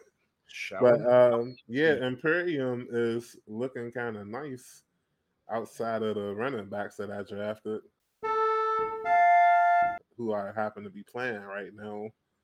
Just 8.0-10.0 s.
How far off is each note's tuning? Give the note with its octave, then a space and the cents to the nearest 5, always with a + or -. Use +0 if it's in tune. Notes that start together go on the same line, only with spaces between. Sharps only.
A4 +0 A5 +20
F5 +0 A5 +0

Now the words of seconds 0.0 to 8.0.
Shall but um, yeah, Imperium is looking kind of nice outside of the running backs that I drafted,